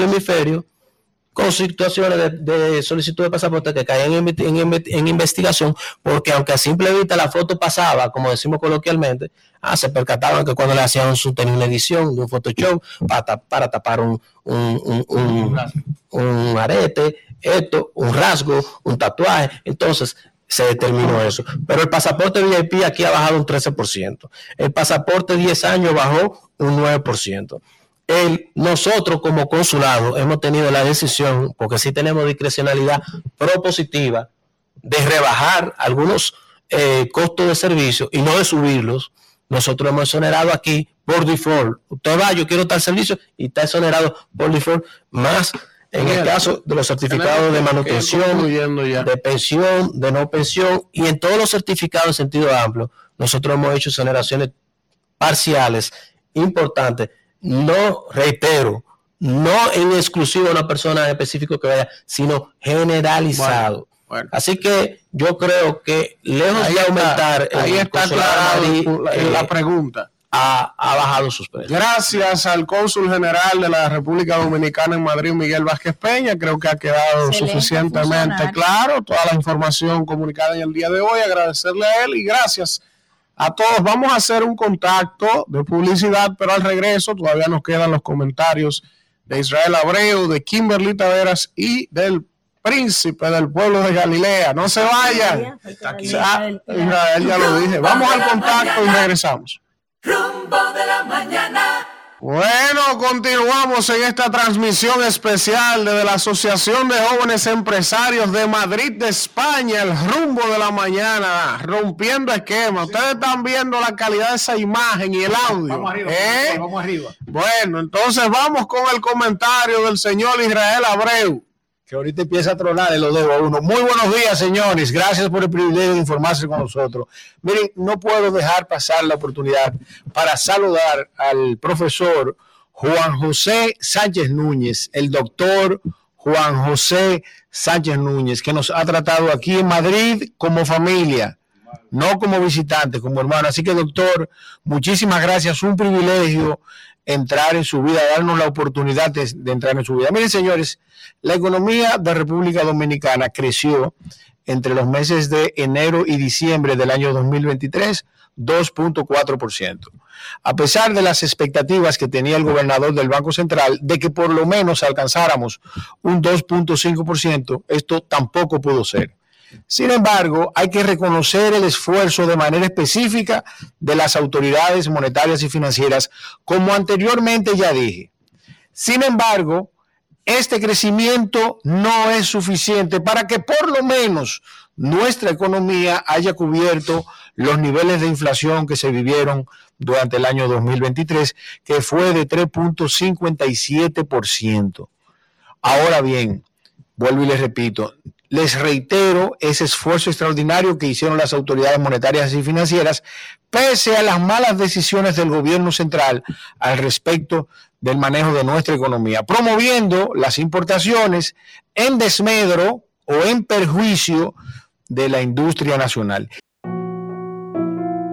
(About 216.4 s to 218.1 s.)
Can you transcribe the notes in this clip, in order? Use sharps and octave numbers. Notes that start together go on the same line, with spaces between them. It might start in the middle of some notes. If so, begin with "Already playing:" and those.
A#2 F3 F#4
F#4
A#2 F3 E4
F4